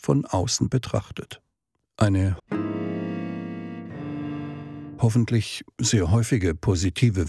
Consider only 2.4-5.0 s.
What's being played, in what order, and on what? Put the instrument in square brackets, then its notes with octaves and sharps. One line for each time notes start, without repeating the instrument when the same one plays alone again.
[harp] G#2 F3 [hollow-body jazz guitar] G#3 D#4 E4 [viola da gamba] A#3 B3 C#4
[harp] E1 F#4 A#6 [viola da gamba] G2 D3 A#3